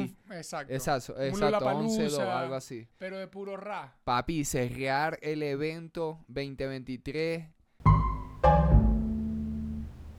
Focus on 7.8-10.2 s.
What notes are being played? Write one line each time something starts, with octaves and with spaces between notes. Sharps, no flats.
G#1 B5 C6
C2 D#3 F3 C5 D5 G#5
G#1 D#2 B2 A3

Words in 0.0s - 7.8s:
un- exacto. Exacto, exacto, 11, 2, Lollapalooza. algo así. Pero de puro rap. Papi, cerrar el evento 2023,